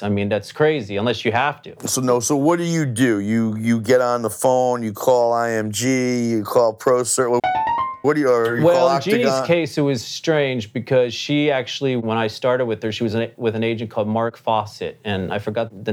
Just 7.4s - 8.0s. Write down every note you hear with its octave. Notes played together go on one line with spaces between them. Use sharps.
F#5
A5
A#5
C6